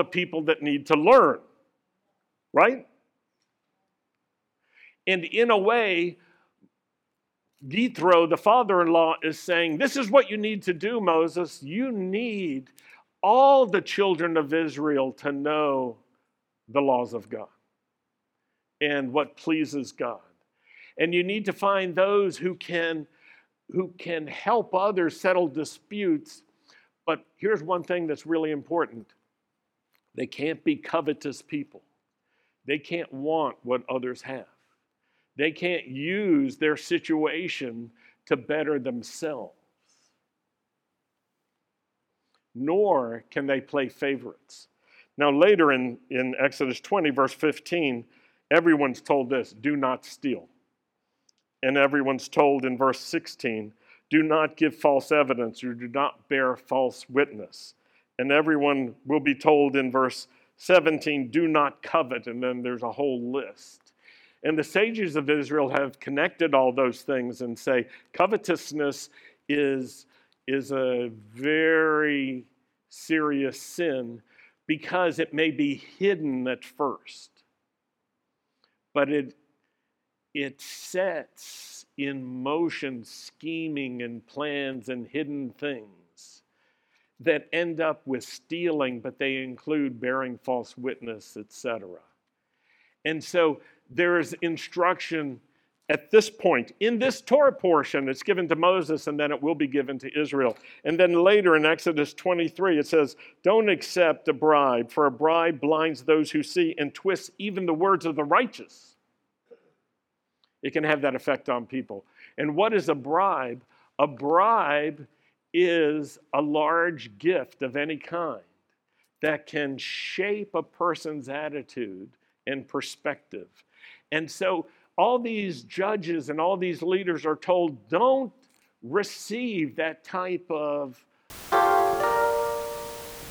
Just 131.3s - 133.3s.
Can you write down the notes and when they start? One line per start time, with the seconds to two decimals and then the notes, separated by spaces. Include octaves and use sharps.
131.52 F4 G4 A4 C#5 F5
132.00 A#4 D5